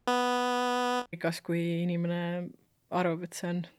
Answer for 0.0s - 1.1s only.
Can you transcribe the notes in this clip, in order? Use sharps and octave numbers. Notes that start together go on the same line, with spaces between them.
B3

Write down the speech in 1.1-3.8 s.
rikas, kui inimene arvab, et see on,